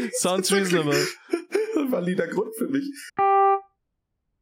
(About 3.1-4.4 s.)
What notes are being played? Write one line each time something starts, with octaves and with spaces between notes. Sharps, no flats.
G4